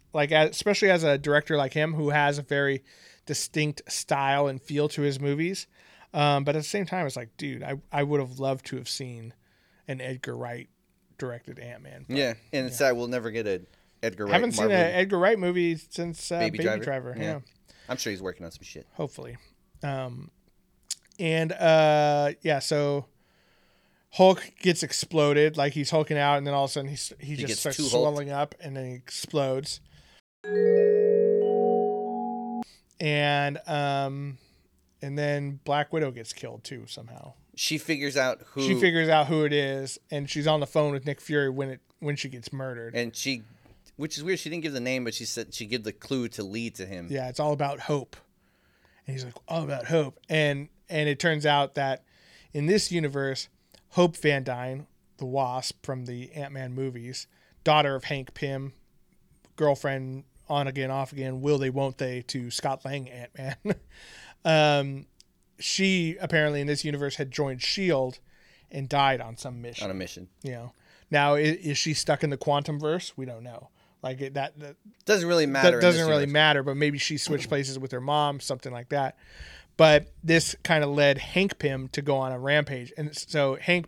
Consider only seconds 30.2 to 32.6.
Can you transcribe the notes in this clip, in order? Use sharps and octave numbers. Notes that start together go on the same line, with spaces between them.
F#3 G#4
A#4
F#3
C#5
F#4 D#5
F#4
A#3
C#4
A#3 F#5
C#4
C#4
A#3
A#3 G#5
A#3
A#3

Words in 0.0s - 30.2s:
Like, especially as a director like him who has a very distinct style and feel to his movies. Um, but at the same time, it's like, dude, I, I would have loved to have seen an Edgar Wright directed Ant Man. Yeah, and it's sad we'll never get an Edgar Wright. I haven't seen an Edgar Wright movie since uh, Baby Baby, Driver? Driver. Yeah. yeah. I'm sure he's working on some shit. hopefully. Um, and uh, yeah, so Hulk gets exploded, like he's hulking out, and then all of a sudden he's, he, just starts swelling up, and then he explodes,